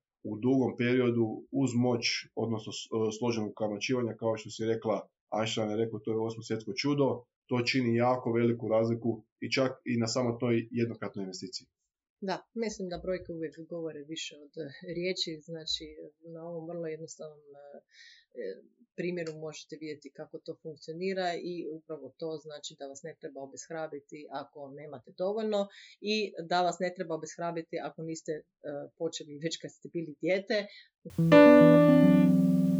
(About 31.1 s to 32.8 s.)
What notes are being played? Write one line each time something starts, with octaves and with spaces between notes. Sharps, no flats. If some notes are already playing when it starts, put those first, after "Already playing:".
E3
D4 B4
B3
E3
D5
C4
F#3